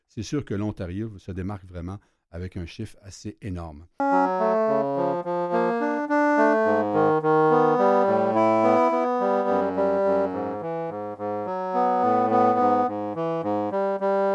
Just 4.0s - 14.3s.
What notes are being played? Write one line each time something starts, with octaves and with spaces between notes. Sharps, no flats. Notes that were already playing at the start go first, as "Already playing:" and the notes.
Already playing: C#4
F#3
A3
C#3
F3
F3
A#3
D4
D4
A3
G#2
D#3
D#3
B3
G3
A2
E4
B3
B3
G3
F#2
G3
F#2
G#2
E3
G#2
G#2
F#3
B3
A2
B3
G#2
G#2
E3
G#2
G3
G3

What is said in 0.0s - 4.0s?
C'est sûr que l'Ontario se démarque vraiment avec un chiffre assez énorme.